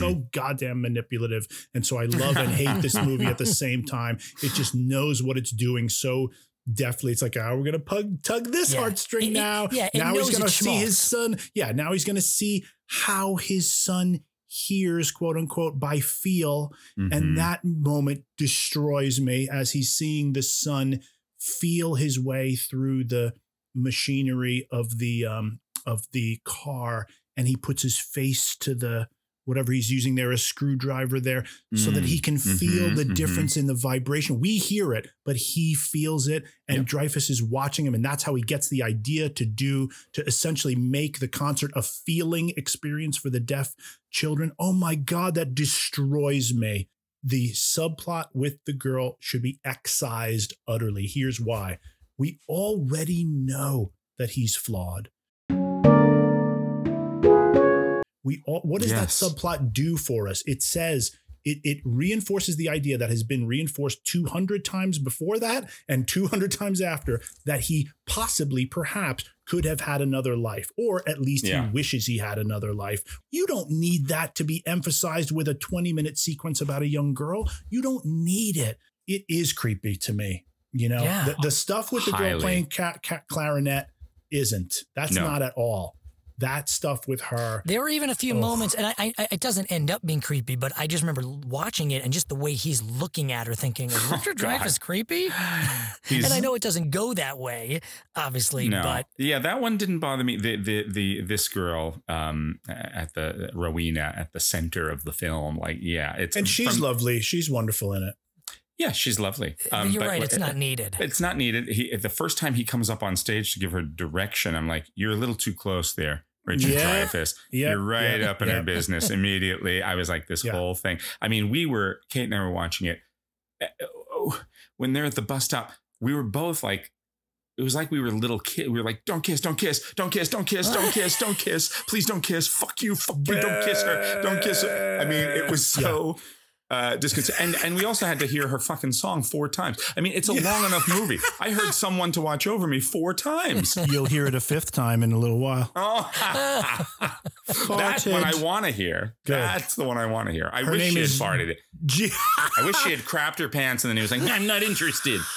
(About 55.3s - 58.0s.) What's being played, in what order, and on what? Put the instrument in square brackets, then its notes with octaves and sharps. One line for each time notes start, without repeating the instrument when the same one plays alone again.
[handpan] F#3 C#4
D3 A3 B3 A#4 D5
E4
F4 G#4 B4
C#4 C#5